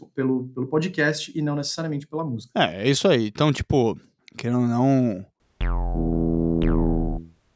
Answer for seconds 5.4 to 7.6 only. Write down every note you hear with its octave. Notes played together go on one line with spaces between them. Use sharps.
F1
E2
D1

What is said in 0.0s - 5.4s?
pelo, pelo podcast e não necessariamente pela música. É, é isso aí. Então, tipo, querendo ou não.